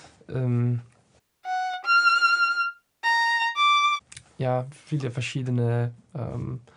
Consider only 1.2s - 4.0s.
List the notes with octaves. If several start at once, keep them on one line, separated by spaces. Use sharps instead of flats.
F#5
F6
A#5
D6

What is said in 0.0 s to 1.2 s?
ähm,